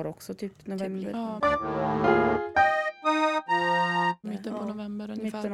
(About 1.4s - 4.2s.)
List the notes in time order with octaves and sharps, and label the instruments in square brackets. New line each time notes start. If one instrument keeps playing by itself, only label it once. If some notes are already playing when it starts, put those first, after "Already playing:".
[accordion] D2 D4 D5 [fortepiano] D6
[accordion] D#2 A2
[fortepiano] F4 G#4
[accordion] D#5 [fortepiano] G5
[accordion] D#4 D#6
F3 A#5